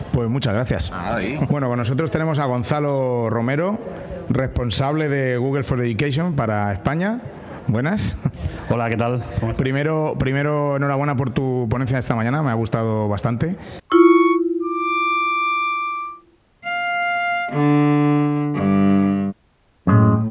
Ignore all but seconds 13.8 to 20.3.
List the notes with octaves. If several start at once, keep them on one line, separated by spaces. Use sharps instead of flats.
E4 F4 C#6
D6
F5
D3
G2
F#2 A2 G#3